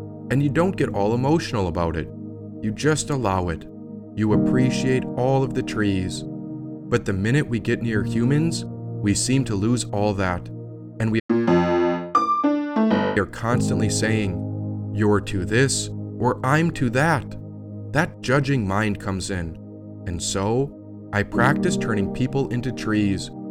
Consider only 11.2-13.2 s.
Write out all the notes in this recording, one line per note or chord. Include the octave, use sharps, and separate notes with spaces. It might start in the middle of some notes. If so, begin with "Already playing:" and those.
A#2
F2
D6
D4
A3
G1